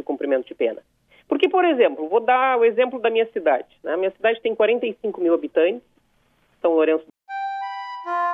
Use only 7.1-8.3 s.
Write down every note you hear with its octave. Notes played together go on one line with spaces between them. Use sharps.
G5
B5
F4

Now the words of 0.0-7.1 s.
o cumprimento de pena. Porque, por exemplo, vou dar o exemplo da minha cidade. Né? Minha cidade tem 45 mil habitantes, São Lourenço